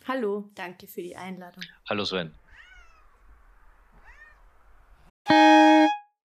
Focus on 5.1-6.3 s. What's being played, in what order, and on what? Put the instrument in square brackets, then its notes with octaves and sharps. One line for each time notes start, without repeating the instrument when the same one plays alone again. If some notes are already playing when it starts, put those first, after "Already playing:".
[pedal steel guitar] D#4 [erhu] G#5